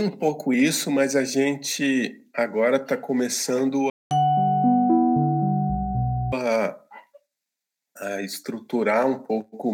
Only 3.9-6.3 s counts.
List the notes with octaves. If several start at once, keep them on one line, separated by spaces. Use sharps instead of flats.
D3 F#5
G3
B3
E4
D3
G3
B1
B2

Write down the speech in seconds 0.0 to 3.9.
um pouco isso, mas a gente agora está começando